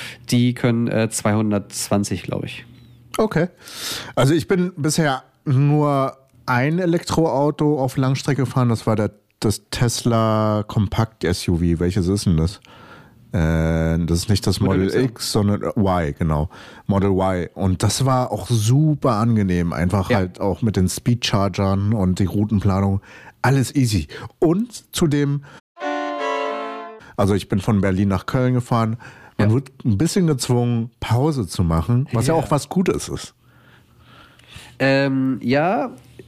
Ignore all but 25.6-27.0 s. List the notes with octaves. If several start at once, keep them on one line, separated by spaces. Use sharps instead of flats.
D4 F4 F#4 D5
C#4 A4 C#5 B5
A3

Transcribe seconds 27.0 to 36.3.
also ich bin von Berlin nach Köln gefahren. Man Ja. wird ein bisschen gezwungen, Pause zu machen, was ja, Ja. auch was Gutes ist. Ähm, ja,